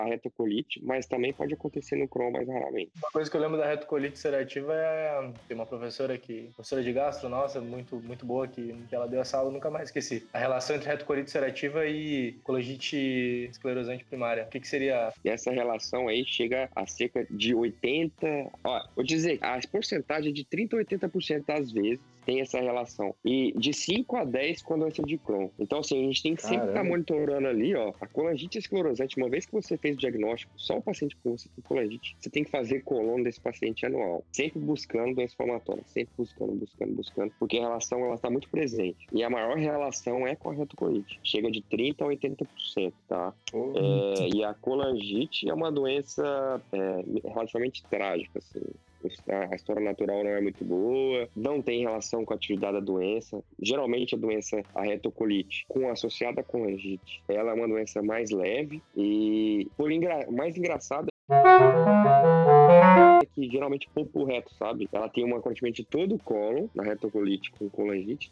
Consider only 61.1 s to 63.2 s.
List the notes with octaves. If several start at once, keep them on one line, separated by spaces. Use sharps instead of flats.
C#3
F#4
C3
E3
G#3
C#3
E3
D3
F3
F#3
F4